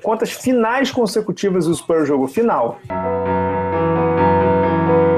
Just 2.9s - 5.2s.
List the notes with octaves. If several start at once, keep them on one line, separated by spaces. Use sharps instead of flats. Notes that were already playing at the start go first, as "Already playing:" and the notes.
Already playing: F#2 E5
B3
F#2
F#2
E3
B3
F#2
F#2
E3
B3